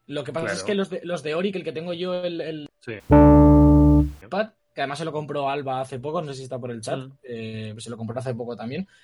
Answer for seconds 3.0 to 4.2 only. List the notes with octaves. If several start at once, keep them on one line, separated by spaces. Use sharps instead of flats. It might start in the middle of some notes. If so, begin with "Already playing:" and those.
C#2 D3 D4